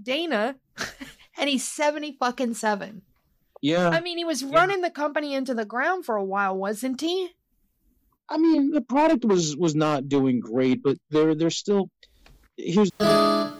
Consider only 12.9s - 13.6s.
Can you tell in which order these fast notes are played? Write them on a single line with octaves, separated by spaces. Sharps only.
G#3 E4 D4 G#4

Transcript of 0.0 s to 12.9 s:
Dana, and he's 70 fucking 7. Yeah. I mean, he was running the company into the ground for a while, wasn't he? I mean, the product was was not doing great, but they're they're still. Here's